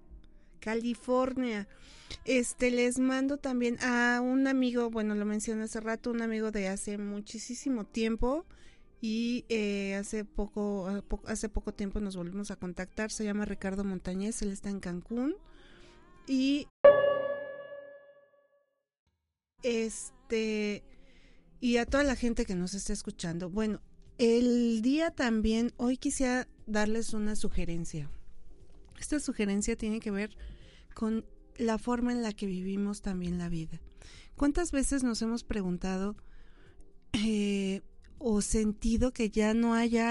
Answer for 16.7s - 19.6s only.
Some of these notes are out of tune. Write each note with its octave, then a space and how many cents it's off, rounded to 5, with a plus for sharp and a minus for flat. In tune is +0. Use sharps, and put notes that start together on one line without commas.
C#5 +40